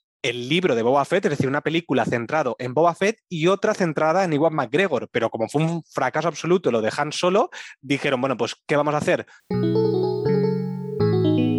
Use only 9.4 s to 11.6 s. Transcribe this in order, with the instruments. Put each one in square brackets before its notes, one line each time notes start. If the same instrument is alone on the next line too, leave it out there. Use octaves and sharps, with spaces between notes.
[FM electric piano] B2 F#3 G#4
E4
A4
G#4
F#4
G#4
C#3 F#3 A4
G#4
A4
A2 E3 G#4
F#4
D#4
B3